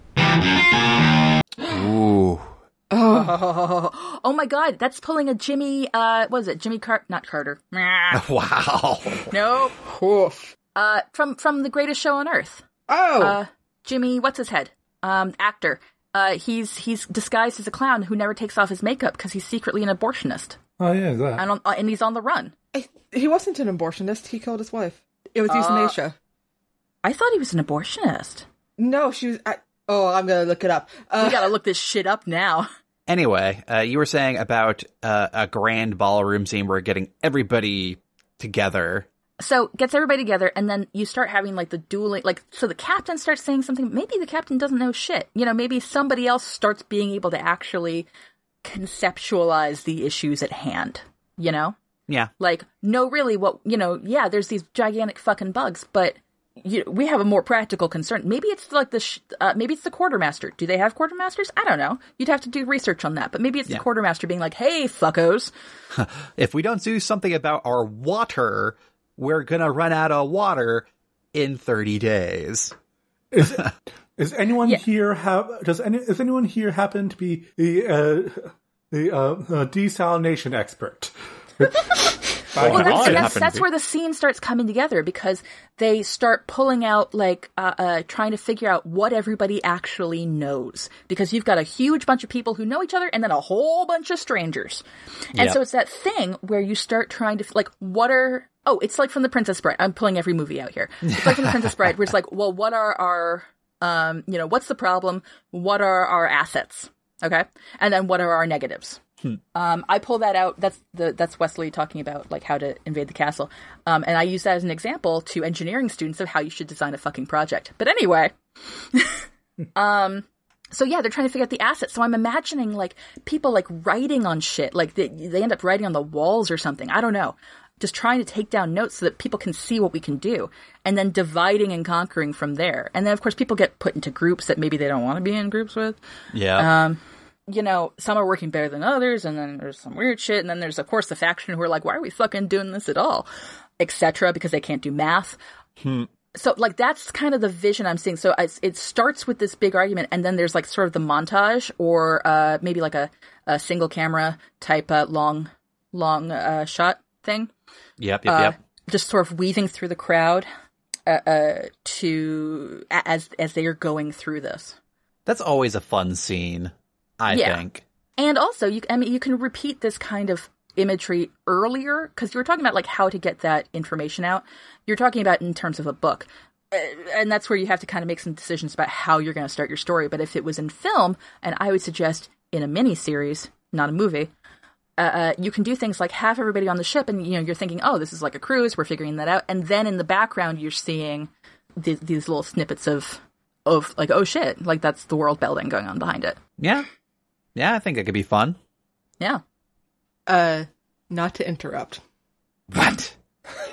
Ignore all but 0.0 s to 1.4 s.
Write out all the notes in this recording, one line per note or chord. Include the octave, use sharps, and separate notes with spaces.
E3 G3
F#2
F4
A#2 G#5
D#2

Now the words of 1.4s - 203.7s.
Ooh. Oh, oh my god, that's pulling a Jimmy, uh, was it? Jimmy Car- not Carter. Wow. nope. Oof. Uh, from, from the greatest show on earth. Oh, Uh, Jimmy, what's his head? Um, actor. Uh, he's, he's disguised as a clown who never takes off his makeup because he's secretly an abortionist. Oh yeah, that. And, on, uh, and he's on the run. he wasn't an abortionist. He killed his wife. It was euthanasia. I thought he was an abortionist. No, she was. I, oh, I'm gonna look it up. We Uh, gotta look this shit up now. Anyway, uh, you were saying about uh, a grand ballroom scene where getting everybody together. So gets everybody together, and then you start having like the dueling. Like, so the captain starts saying something. Maybe the captain doesn't know shit. You know, maybe somebody else starts being able to actually conceptualize the issues at hand. You know, Yeah. like, no, really, what you know? Yeah, there's these gigantic fucking bugs, but you, we have a more practical concern. Maybe it's like the sh- uh, maybe it's the quartermaster. Do they have quartermasters? I don't know. You'd have to do research on that. But maybe it's Yeah. the quartermaster being like, "Hey, fuckos." If we don't do something about our water, we're gonna run out of water in 30 days. Is is anyone Yeah. here have? Does any? Is anyone here happen to be the uh, the uh, uh, desalination expert? I Well, that's, that's, that's where the scene starts coming together because they start pulling out, like, uh, uh, trying to figure out what everybody actually knows. Because you've got a huge bunch of people who know each other and then a whole bunch of strangers. And Yep. so it's that thing where you start trying to, like, what are, oh, it's like from The Princess Bride. I'm pulling every movie out here. It's like from The Princess Bride where it's like, well, what are our, um, you know, what's the problem? What are our assets? Okay. And then what are our negatives? Um, I pull that out. That's the that's Wesley talking about like how to invade the castle, um, and I use that as an example to engineering students of how you should design a fucking project. But anyway, um, so yeah, they're trying to figure out the assets. So I'm imagining like people like writing on shit, like they they end up writing on the walls or something. I don't know. Just trying to take down notes so that people can see what we can do, and then dividing and conquering from there. And then of course people get put into groups that maybe they don't want to be in groups with Yeah. you know, some are working better than others, and then there's some weird shit, and then there's of course the faction who are like, why are we fucking doing this at all, etc. Because they can't do math. So like that's kind of the vision I'm seeing. So it starts with this big argument, and then there's like sort of the montage, or uh, maybe like a, a single camera type uh, long long uh, shot thing yep, yep, uh, yep. just sort of weaving through the crowd uh, uh, to as as they are going through this. That's always a fun scene, I Yeah. think. And also, you, I mean, you can repeat this kind of imagery earlier because you were talking about like how to get that information out. You're talking about in terms of a book, uh, and that's where you have to kind of make some decisions about how you're going to start your story. But if it was in film, and I would suggest in a mini series, not a movie, uh, uh, you can do things like have everybody on the ship, and you know you're thinking, oh, this is like a cruise. We're figuring that out, and then in the background you're seeing th- these little snippets of of like, oh shit, like that's the world building going on behind it. Yeah. Yeah, I think it could be fun. Yeah. Uh, not to interrupt, What?